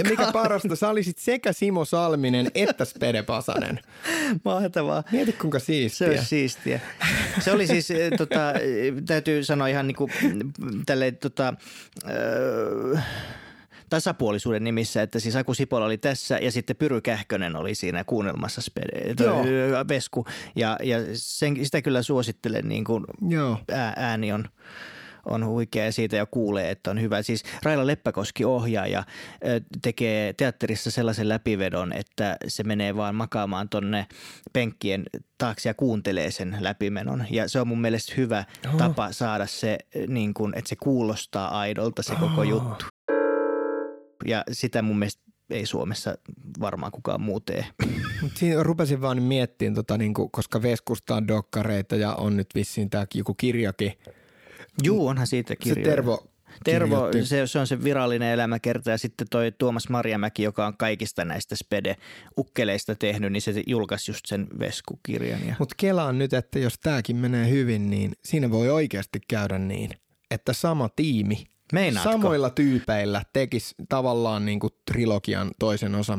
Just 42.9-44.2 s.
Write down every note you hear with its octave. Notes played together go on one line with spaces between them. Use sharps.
D4 E4 A4 A#4 C5 C#5